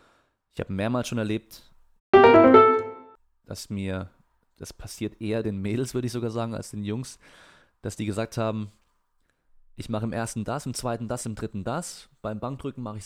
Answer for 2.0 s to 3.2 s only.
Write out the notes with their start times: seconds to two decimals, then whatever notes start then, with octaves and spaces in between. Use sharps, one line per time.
2.13 G4
2.24 A#4
2.34 E4
2.44 C4
2.54 A4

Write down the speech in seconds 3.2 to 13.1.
dass mir, das passiert eher den Mädels, würde ich sogar sagen, als den Jungs, dass die gesagt haben, ich mache im ersten das, im zweiten das, im dritten das, beim Bankdrücken mache ich